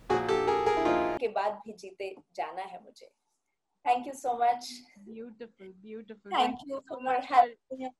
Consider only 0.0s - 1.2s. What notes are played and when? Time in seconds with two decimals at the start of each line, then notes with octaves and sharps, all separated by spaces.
0.10 A#2 F#4 G#4
0.14 F3
0.29 G4 A4
0.47 G#4 A#4
0.66 G#4 A#4
0.77 E4
0.85 A#2 F3 D#4 F4